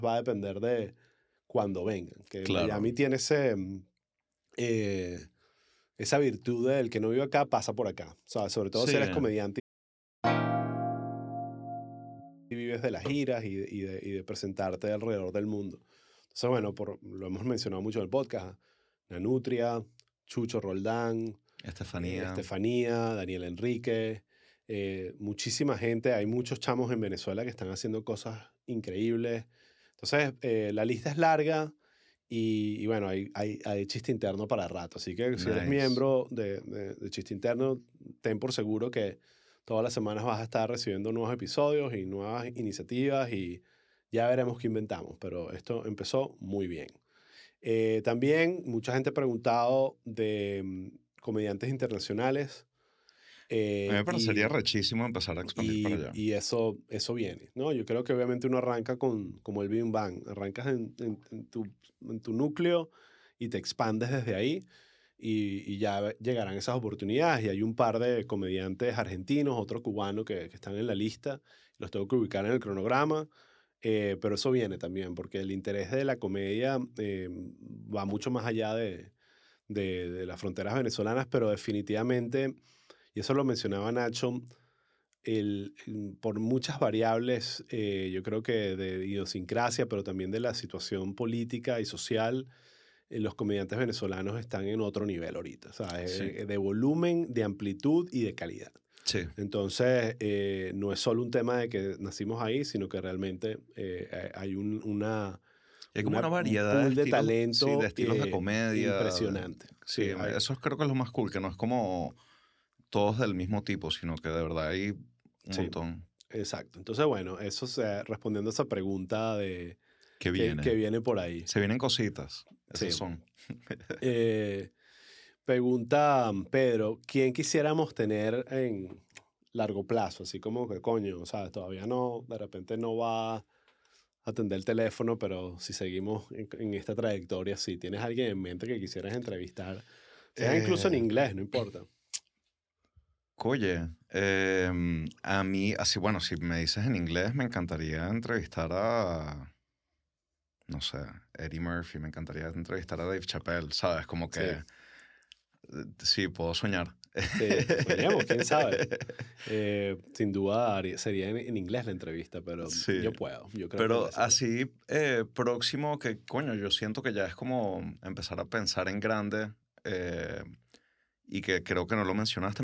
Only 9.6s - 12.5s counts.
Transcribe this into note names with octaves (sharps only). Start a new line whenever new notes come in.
A#2 E3 C#4 D#4 G4 F5